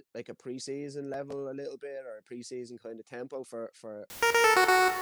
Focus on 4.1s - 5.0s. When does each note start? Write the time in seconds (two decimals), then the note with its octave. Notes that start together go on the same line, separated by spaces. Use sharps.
4.23 A#4
4.34 A#4
4.44 A4
4.56 F#4
4.68 F#4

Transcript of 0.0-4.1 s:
like a preseason level a little bit or a preseason kind of tempo for for